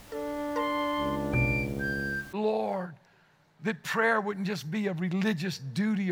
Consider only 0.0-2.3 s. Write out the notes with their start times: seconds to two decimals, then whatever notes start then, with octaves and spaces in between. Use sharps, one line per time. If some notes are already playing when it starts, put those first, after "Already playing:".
0.12 D4 A4
0.56 A#4 A5 C6
1.00 C#2
1.33 A#1 F2 B2 D7
1.80 G6